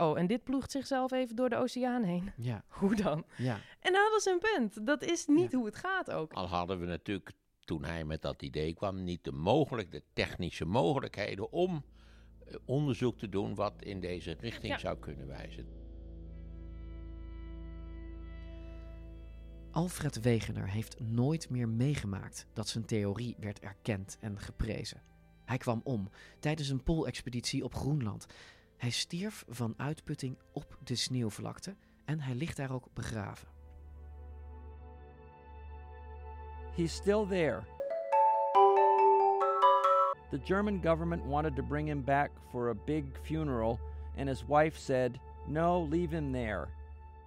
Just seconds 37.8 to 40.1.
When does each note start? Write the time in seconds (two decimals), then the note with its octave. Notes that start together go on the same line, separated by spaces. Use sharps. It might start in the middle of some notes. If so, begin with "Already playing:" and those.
Already playing: C#5
37.90 E5
38.12 C#5 A5
38.34 E5
38.55 G4 G5 B5
38.77 D5 A5
38.98 G4 A5
39.20 G5
39.41 C#5 C#6 E6
39.62 C#5 B5 D6
39.84 C#5 C#6 E6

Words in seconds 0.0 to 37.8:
oh, en dit ploegt zichzelf even door de oceaan heen. Ja. Hoe dan? Ja. En hadden ze een punt. Dat is niet hoe het gaat ook. Al hadden we natuurlijk toen hij met dat idee kwam niet de mogelijk, de technische mogelijkheden om eh, onderzoek te doen wat in deze richting Ja. zou kunnen wijzen. Alfred Wegener heeft nooit meer meegemaakt dat zijn theorie werd erkend en geprezen. Hij kwam om tijdens een poolexpeditie op Groenland. Hij stierf van uitputting op de sneeuwvlakte en hij ligt daar ook begraven. He's still there.